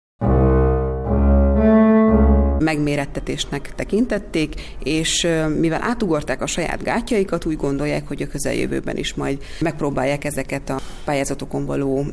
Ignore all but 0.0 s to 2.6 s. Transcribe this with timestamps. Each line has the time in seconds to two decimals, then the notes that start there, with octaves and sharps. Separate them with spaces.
0.21 C2
1.05 C#2
1.58 A3
2.09 C#2